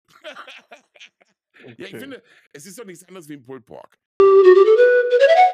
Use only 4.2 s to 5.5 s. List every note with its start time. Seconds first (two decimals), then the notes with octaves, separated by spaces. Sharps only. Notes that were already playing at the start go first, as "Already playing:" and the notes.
Already playing: G4
4.44 F#4
4.55 G4
4.65 A4
4.77 B4
5.10 B4
5.20 C#5
5.28 E5
5.36 F#5